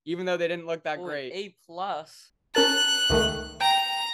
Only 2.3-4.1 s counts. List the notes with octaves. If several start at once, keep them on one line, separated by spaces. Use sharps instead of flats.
C#4 A#4 A5 F#6
C#2 D#3 A3
G5 A#5